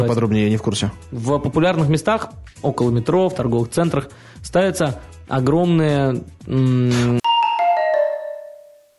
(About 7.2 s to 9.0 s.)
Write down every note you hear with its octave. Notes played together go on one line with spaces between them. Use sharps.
A#5
A5
F5
D#5
D5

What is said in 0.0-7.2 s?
подробнее, я не в курсе. В популярных местах, около метро, в торговых центрах, ставятся огромные м,